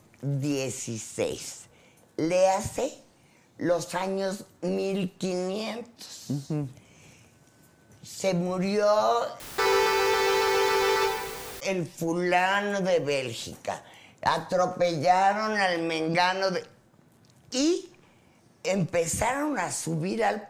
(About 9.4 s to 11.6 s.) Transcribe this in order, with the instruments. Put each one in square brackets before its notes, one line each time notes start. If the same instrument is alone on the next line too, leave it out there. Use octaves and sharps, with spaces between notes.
[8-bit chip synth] G4 A4 B4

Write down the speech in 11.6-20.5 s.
el fulano de Bélgica. Atropellaron al mengano de... Y empezaron a subir al